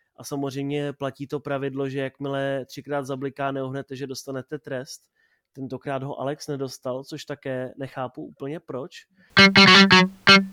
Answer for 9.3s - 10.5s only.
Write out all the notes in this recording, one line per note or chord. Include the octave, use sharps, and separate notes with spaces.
G3
G3
F#3
G3
F#3
G3